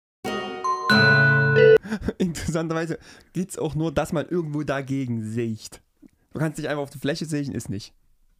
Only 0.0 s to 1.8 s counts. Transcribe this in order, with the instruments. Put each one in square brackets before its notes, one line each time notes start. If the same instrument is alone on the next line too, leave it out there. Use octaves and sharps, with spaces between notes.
[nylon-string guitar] F#4 A#4 D#5
[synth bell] C6
[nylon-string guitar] A2 C#3 A3 [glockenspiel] F#6
[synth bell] A4 B4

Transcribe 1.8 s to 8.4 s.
interessanterweise geht es auch nur, dass man irgendwo dagegen siecht. Du kannst dich einfach auf die Fläche sehen, ist nicht.